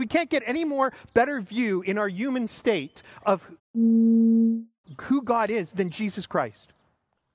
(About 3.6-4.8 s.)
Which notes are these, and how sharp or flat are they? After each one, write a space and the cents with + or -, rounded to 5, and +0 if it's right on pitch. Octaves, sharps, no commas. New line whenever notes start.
A#3 -40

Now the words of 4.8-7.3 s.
who God is than Jesus Christ.